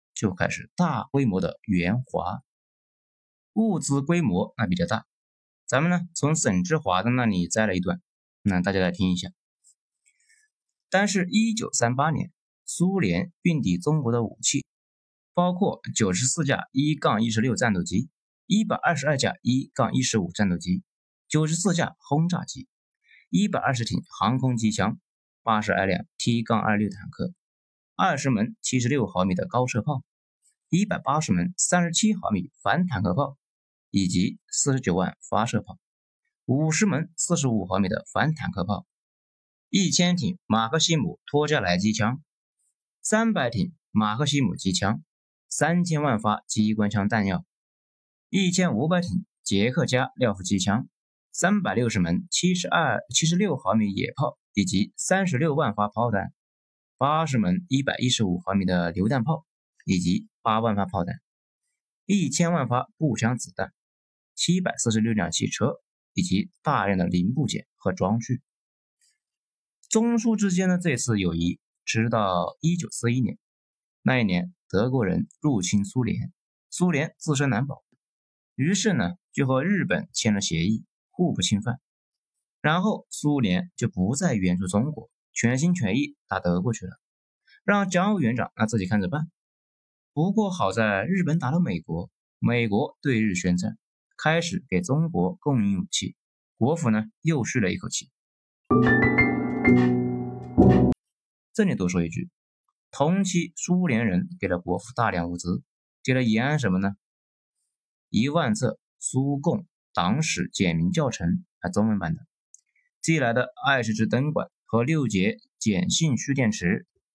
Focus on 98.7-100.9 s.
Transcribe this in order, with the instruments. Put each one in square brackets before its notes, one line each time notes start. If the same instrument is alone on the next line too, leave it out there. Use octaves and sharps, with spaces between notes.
[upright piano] B2 A3 D6
A6
B6
C7
B2 F#3 B3 C7
C2 B2 F#3 B3